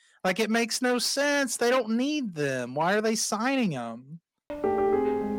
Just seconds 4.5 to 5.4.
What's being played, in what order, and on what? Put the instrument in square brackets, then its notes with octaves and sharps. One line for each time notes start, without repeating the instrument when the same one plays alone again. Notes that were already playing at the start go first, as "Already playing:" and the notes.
Already playing: [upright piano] D4
A3 G4
G4
C4 G#4
G#3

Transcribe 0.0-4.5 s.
Like, it makes no sense. They don't need them. Why are they signing them?